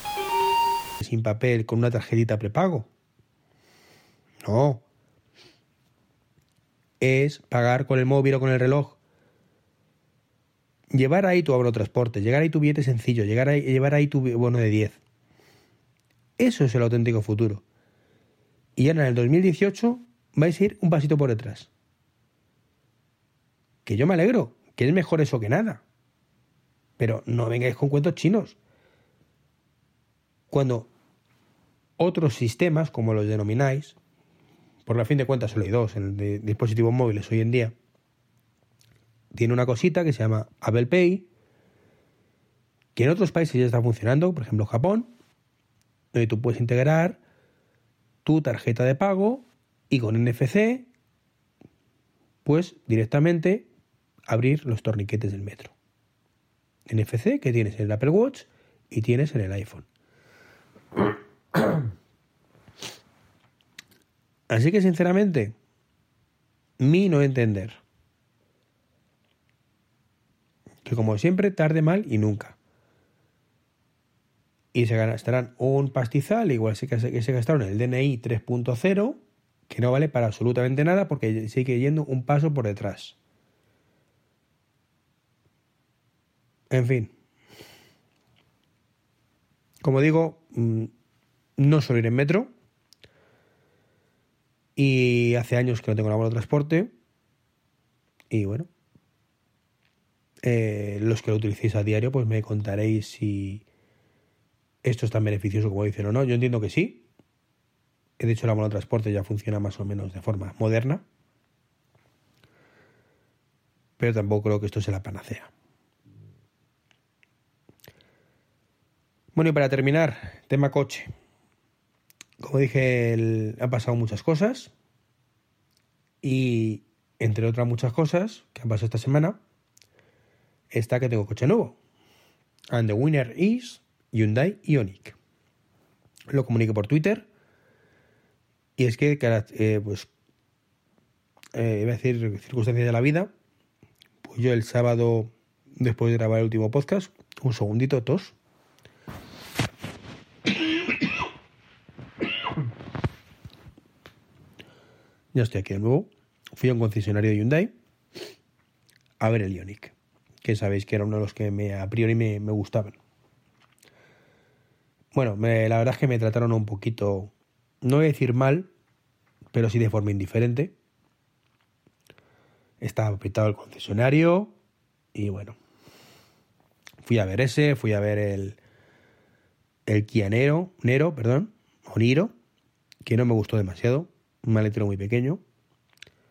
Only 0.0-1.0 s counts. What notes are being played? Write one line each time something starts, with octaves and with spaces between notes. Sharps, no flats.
G#5
G4
A#5
A#5